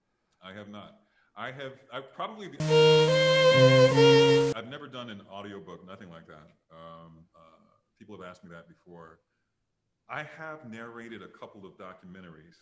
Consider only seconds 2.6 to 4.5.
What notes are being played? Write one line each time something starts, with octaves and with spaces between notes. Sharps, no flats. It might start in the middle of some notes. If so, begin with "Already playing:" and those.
Already playing: D#3
A#4
C5
C3
C#3 A#4